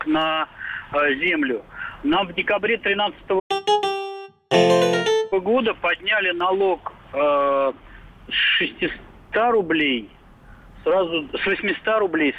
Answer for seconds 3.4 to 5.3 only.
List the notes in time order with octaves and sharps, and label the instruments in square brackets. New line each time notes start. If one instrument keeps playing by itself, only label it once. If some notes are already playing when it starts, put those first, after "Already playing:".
[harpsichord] G4
G#4
G4
C3 F3 A3
C5
B4
A#4
A4